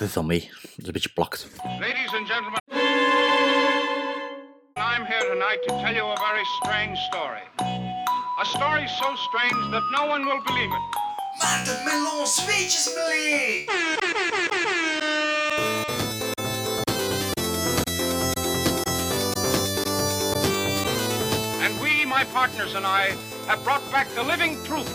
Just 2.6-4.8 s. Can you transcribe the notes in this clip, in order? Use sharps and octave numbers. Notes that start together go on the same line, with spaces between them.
C#4 D4 B4 C#5 A5 C6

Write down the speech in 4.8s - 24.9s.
I'm here tonight to tell you a very strange story. A story so strange that no one will believe it. Maarten Melon, zweetjes And we, my partners and I, have brought back the living proof